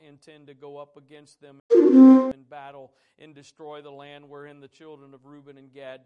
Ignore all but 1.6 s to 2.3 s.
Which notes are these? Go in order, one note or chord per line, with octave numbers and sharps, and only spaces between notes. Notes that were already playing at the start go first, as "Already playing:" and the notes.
A#4
F4
D4
F#4
C4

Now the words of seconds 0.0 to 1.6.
intend to go up against them